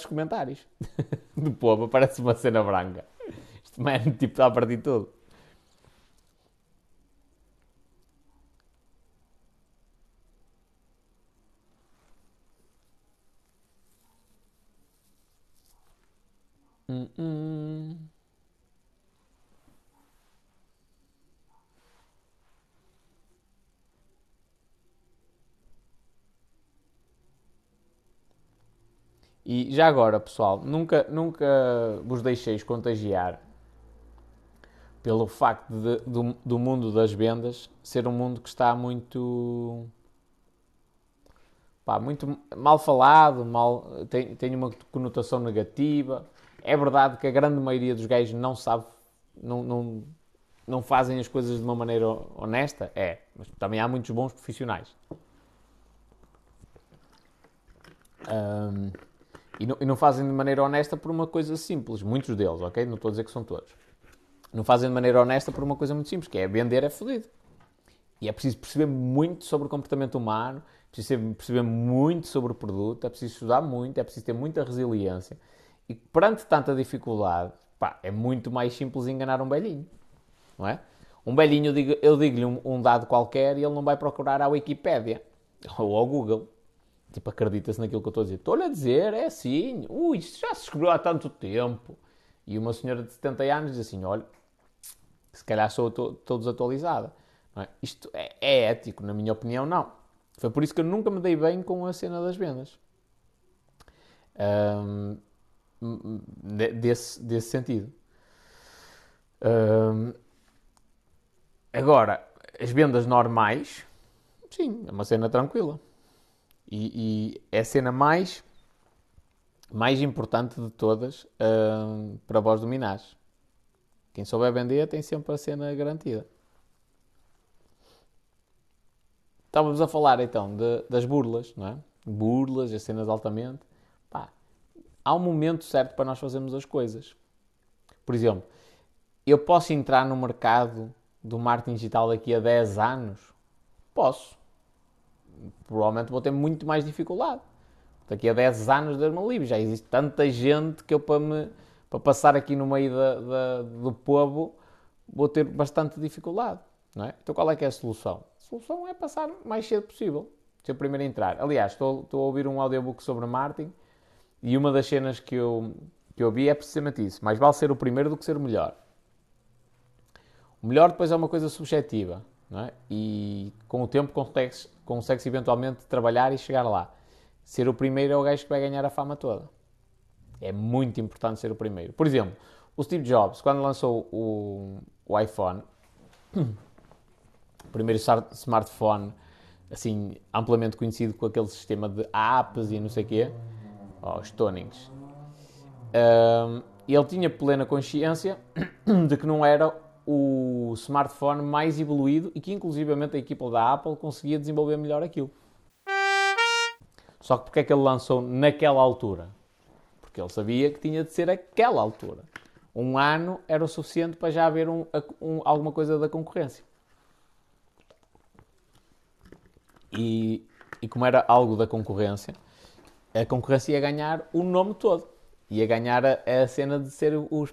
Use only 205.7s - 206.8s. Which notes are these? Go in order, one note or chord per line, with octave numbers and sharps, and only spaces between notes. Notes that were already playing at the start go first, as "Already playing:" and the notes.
G4
A#4